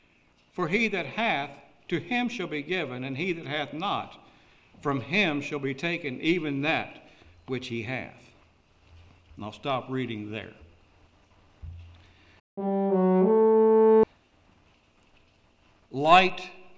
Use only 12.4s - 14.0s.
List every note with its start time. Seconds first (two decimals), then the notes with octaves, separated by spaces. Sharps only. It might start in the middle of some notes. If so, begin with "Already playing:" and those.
12.58 G3
12.91 F#3
13.23 A3